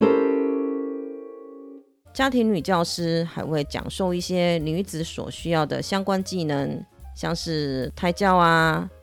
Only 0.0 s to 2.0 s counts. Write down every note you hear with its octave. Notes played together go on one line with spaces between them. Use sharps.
C#4 E4 G4 A4 A#4 C5